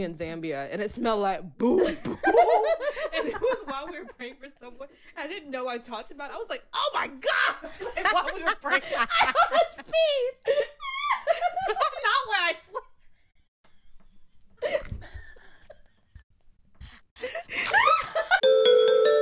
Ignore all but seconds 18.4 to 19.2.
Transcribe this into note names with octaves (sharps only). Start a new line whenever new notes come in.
A4 C5
B4
C5
D5